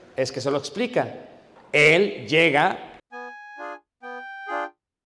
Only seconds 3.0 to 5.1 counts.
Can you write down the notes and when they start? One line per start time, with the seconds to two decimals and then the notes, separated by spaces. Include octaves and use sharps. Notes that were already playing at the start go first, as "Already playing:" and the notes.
3.12 B3 G#5
3.58 D4 F4 G#4
4.02 B3 G5
4.48 D4 F4 G#4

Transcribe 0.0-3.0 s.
es que se lo explica. Él llega